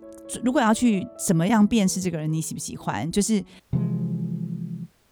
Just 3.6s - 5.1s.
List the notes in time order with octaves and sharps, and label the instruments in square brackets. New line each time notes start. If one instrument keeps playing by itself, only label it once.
[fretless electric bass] C3 E3 F3 G#3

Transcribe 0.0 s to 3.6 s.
如果要去怎么样辨识这个人你喜不喜欢，就是